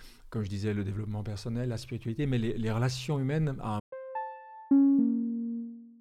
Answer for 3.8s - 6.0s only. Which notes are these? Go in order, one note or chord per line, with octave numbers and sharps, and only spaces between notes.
C5
A5
C#4
A#3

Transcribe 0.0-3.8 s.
Comme je disais, le développement personnel, la spiritualité, mais les, les relations humaines, à un